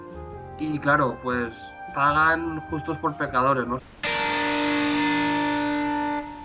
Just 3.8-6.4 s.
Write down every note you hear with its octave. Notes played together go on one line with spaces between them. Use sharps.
D4 A#4